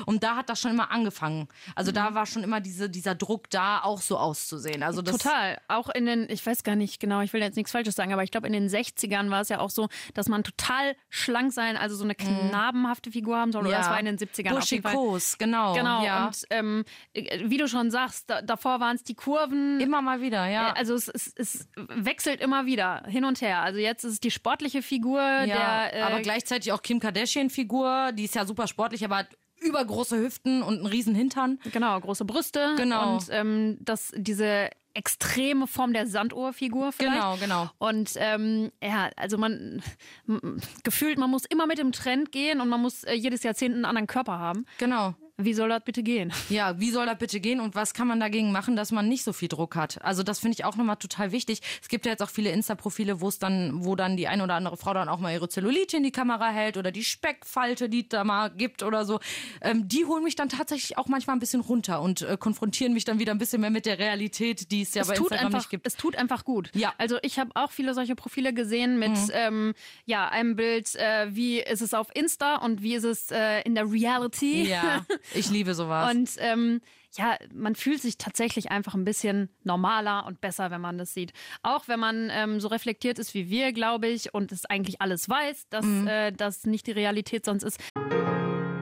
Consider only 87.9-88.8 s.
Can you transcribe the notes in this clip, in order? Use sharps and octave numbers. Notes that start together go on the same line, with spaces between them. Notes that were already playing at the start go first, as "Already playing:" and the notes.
C#3 G#4
F3 A#4
C#3 G#4 C5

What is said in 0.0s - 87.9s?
Und da hat das schon immer angefangen. Also mhm. da war schon immer diese, dieser Druck da, auch so auszusehen. Also Total. Auch in den, ich weiß gar nicht genau, ich will jetzt nichts Falsches sagen, aber ich glaube in den 60ern war es ja auch so, dass man total schlank sein, also so eine mhm. knabenhafte Figur haben soll. Oder ja. das war in den 70ern Buschikos, genau. Genau. Ja. Und ähm, wie du schon sagst, da, davor waren es die Kurven. Immer mal wieder, ja. Also es, es, es wechselt immer wieder hin und her. Also jetzt ist es die sportliche Figur. Ja, der, äh, aber gleichzeitig auch Kim Kardashian-Figur, die ist ja super sportlich, aber übergroße Hüften und einen riesen Hintern. Genau, große Brüste. Genau. Und ähm, das, diese extreme Form der Sanduhrfigur vielleicht. Genau, genau. Und ähm, ja, also man gefühlt, man muss immer mit dem Trend gehen und man muss äh, jedes Jahrzehnt einen anderen Körper haben. Genau. Wie soll das bitte gehen? Ja, wie soll das bitte gehen und was kann man dagegen machen, dass man nicht so viel Druck hat? Also das finde ich auch nochmal total wichtig. Es gibt ja jetzt auch viele Insta-Profile, wo es dann, wo dann die eine oder andere Frau dann auch mal ihre Zellulite in die Kamera hält oder die Speckfalte, die da mal gibt oder so. Ähm, die holen mich dann tatsächlich auch manchmal ein bisschen runter und äh, konfrontieren mich dann wieder ein bisschen mehr mit der Realität, die es ja es bei Instagram einfach, nicht gibt. Es tut einfach gut. Ja. Also ich habe auch viele solche Profile gesehen mit mhm. ähm, ja einem Bild, äh, wie ist es auf Insta und wie ist es äh, in der Reality. Ja. Ich liebe sowas. Und ähm, ja, man fühlt sich tatsächlich einfach ein bisschen normaler und besser, wenn man das sieht. Auch wenn man ähm, so reflektiert ist wie wir, glaube ich, und es eigentlich alles weiß, dass mhm. äh, das nicht die Realität sonst ist.